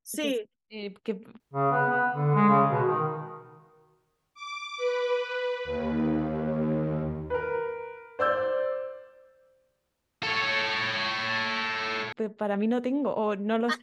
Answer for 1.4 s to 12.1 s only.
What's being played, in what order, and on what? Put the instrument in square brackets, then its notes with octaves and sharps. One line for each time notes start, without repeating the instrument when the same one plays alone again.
[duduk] C#3
B3
B3
D3
G#3
C#3
B2
D#3
[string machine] D6
B4
D#2
[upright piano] A#4 B4
C5 D5 E6 G6
[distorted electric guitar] A4 C#5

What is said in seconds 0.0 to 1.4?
que, Sí, eh, que